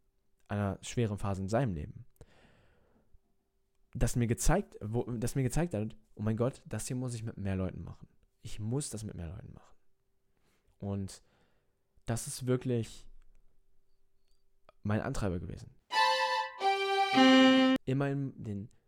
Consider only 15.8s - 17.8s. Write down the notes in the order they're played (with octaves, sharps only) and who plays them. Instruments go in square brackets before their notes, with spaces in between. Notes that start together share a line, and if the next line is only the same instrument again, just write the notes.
[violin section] C5 A5 B5
G4 G5
[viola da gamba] C4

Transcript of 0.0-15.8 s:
einer schweren Phase in seinem Leben, das mir gezeigt, wo, das mir gezeigt hat, oh mein Gott, das hier muss ich mit mehr Leuten machen. Ich muss das mit mehr Leuten machen. Und das ist wirklich mein Antreiber gewesen.